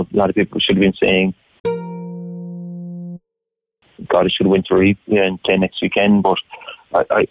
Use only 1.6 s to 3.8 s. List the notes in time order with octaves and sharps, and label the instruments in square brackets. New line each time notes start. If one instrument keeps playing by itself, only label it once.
[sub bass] F3 [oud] A#4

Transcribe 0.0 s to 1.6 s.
a lot of people should have been saying